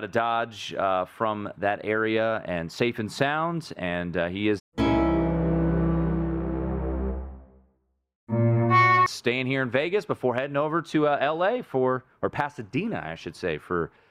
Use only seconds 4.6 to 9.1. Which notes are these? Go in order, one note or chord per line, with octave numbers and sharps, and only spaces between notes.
C2 E3 C#4 D#4 E4
A#2
F#4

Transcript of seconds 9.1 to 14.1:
staying here in Vegas before heading over to uh, LA for or Pasadena, I should say, for